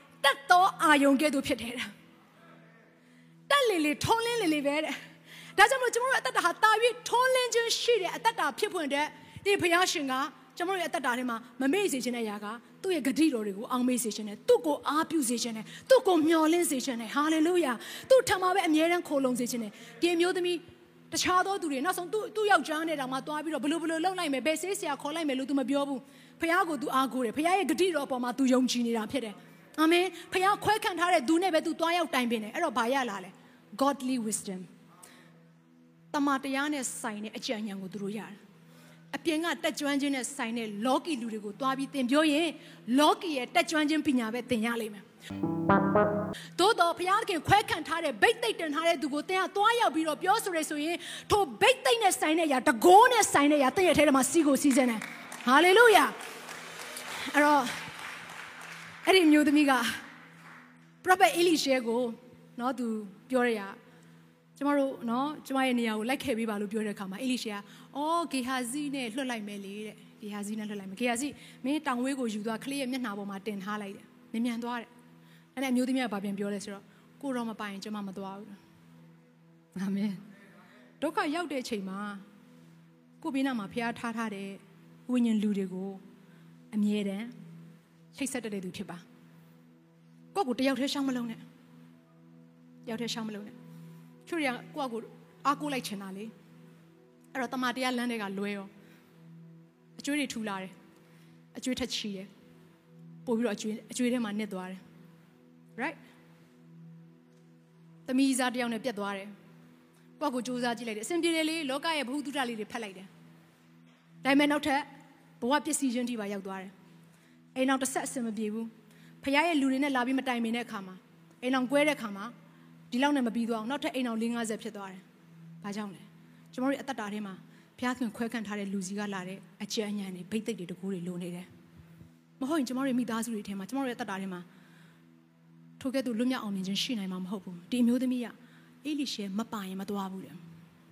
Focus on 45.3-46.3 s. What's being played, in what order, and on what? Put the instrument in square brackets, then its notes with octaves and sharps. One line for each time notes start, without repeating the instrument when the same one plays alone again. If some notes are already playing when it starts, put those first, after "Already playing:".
Already playing: [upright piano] G2
E3
[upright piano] G2 [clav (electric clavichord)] G3
[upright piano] G2 [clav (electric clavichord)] G#3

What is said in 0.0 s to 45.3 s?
တက်သောအာယုံကဲ့သို့ဖြစ်တယ်။တက်လေလေထုံးလင်းလေလေပဲတဲ့။ဒါကြောင့်မလို့ကျွန်တော်တို့အသက်တာဟာတာ၍ထွန်းလင်းခြင်းရှိတဲ့အသက်တာဖြစ်ဖွင့်တဲ့ဒီဘုရားရှင်ကကျွန်တော်တို့ရဲ့အသက်တာထဲမှာမမေ့စေခြင်းတဲ့ຢာကသူ့ရဲ့ဂတိတော်တွေကိုအောင်မေ့စေခြင်းနဲ့သူ့ကိုအားပြုစေခြင်းနဲ့သူ့ကိုမျှော်လင့်စေခြင်းနဲ့ဟာလေလုယာသူ့ထံမှာပဲအမြဲတမ်းခိုလုံစေခြင်းနဲ့ဒီမျိုးသမီး တခြားသောသူတွေနောက်ဆုံးသူ့သူ့ယောက်ျားနဲ့တောင်မှသွားပြီးတော့ဘလို့ဘလို့လှုပ်လိုက်မယ်ဘယ်ဆေးဆရာခေါ်လိုက်မယ်လို့ तू မပြောဘူး ဖခင်ကို तू အားကိုးတယ်ဖခင်ရဲ့ဂတိတော်အပေါ်မှာ तू ယုံကြည်နေတာဖြစ်တယ် အာမင်ဖခင်ခွဲခံထားတဲ့သူနဲ့ပဲ तू သွားရောက်တိုင်ပင်တယ်အဲ့တော့ဘာရလာလဲ godly wisdom တမန်တရားနဲ့ဆိုင်တဲ့အကြံဉာဏ်ကိုသူတို့ရတယ်အပြင်ကတက်ကြွခြင်းနဲ့ဆိုင်တဲ့လောကီလူတွေကိုတွားပြီးသင်ပြောရင်လောကီရဲ့တက်ကြွခြင်းပညာပဲသင်ရလိမ့်မယ်။